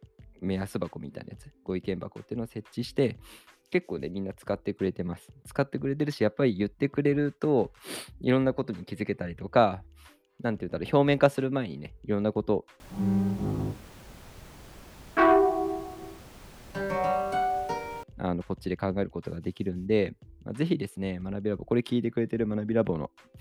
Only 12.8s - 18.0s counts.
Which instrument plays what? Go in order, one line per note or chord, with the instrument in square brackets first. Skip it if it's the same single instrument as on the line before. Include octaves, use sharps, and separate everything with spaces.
[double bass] G#2 G3
G#1 C#2
[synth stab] E4 F#4 G4
[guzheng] G3
F#3
G3
F#5
A#4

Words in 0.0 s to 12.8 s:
目安箱みたいなやつ、ご意見箱っていうのを設置して、結構ね、みんな使ってくれてます。使ってくれてるし、やっぱり言ってくれると、いろんなことに気づけたりとか、なんて言ったら表面化する前にね、いろんなこと